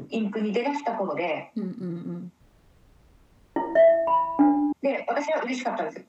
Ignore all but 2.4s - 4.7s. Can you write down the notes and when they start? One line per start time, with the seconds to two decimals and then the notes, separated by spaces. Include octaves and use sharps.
3.56 E4
3.75 E5
4.07 B5
4.39 D4